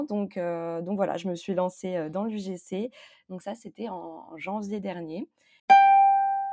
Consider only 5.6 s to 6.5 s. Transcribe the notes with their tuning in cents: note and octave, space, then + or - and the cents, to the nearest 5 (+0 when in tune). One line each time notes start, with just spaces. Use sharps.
G5 +10